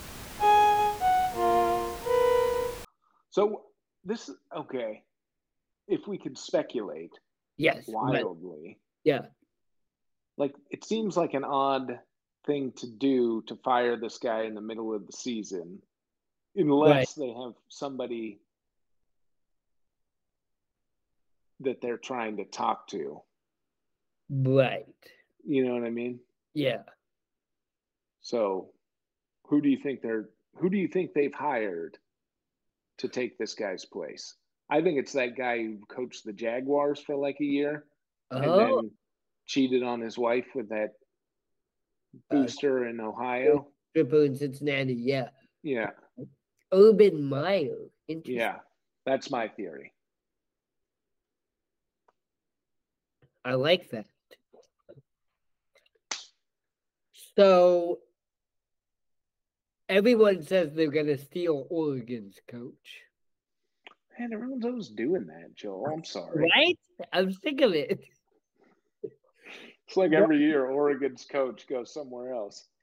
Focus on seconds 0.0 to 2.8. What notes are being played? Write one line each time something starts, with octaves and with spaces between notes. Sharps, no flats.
G#4 G#5
F#5
A#3 F4
A#4 B4